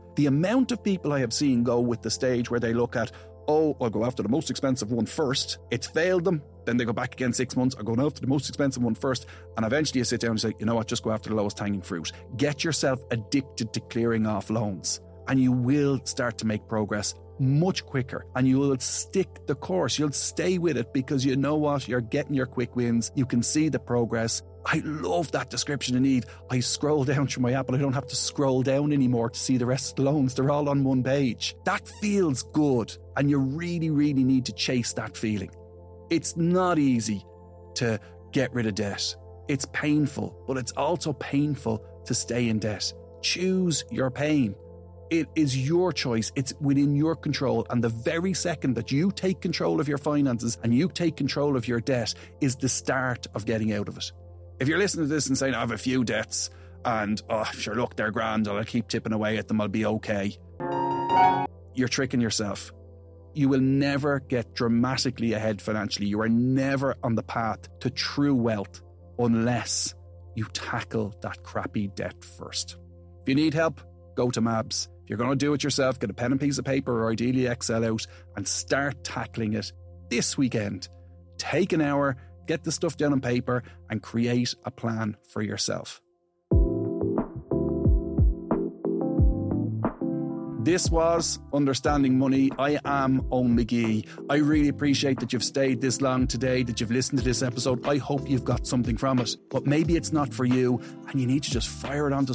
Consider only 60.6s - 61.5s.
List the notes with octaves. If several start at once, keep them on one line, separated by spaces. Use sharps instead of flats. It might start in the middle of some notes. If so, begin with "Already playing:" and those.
Already playing: C#3 F3
A#5
A#5
C#3 F#3 A#5
F#5
G#5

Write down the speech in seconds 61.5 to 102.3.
you're tricking yourself. You will never get dramatically ahead financially. You are never on the path to true wealth unless you tackle that crappy debt first. If you need help, go to MABS. If you're going to do it yourself, get a pen and piece of paper or ideally Excel out and start tackling it this weekend. Take an hour, get the stuff down on paper, and create a plan for yourself. This was Understanding Money. I am Eoin McGee. I really appreciate that you've stayed this long today, that you've listened to this episode. I hope you've got something from it. But maybe it's not for you, and you need to just fire it on to